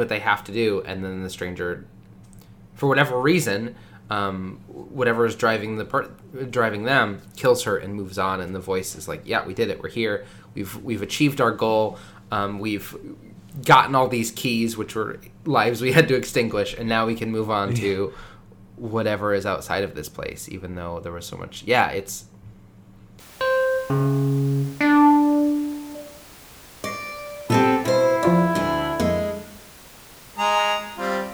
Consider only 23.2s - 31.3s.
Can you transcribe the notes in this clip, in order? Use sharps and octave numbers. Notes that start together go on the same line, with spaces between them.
C5
C#3
D4
D5 C#6 A#6 C7
A#2 B3 C4 G4 A4
B2 E4 C5
E2 F3 F4 D5
D2 D4
F2 G#3 A#3
G#3 G#4 A#5
G3 C4 F4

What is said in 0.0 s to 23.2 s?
what they have to do, and then the stranger, for whatever reason, um, whatever is driving the per- driving them, kills her and moves on. And the voice is like, "Yeah, we did it. We're here. We've we've achieved our goal. Um, we've gotten all these keys, which were lives we had to extinguish, and now we can move on to whatever is outside of this place. Even though there was so much, yeah, it's."